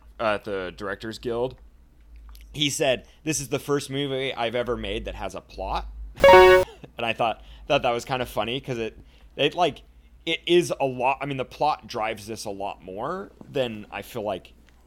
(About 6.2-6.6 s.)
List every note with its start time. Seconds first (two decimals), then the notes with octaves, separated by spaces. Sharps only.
6.24 C#5
6.28 A#5
6.33 F#4